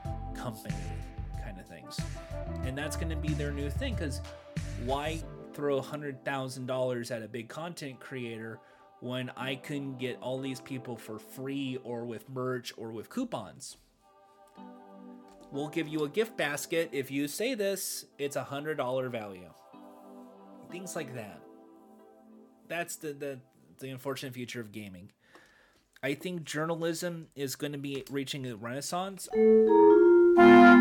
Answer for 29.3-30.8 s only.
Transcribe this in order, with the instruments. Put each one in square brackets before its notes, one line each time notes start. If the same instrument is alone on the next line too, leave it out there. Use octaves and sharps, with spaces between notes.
[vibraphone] A3 A4 F#5
E4 G#4 A#5
F4
[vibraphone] G#3 B3 G5 [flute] F4